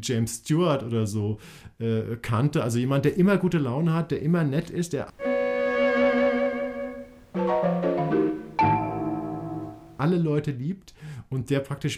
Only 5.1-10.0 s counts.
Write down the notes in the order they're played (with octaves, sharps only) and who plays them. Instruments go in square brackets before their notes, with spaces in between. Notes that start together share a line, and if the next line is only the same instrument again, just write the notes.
[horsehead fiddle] B3 C#5
[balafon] F#3 F4 B4 C5 A5
D#5 F#5 A#5 C#6
F3 C5 C#5 F5
C#4 F4 A4 C5 C#5 D#5
D#3 F5
A3 D#4 E4 F#4 G4 A#4
[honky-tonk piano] A1 D#3 D7 [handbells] A5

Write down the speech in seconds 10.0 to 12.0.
alle Leute liebt und der praktisch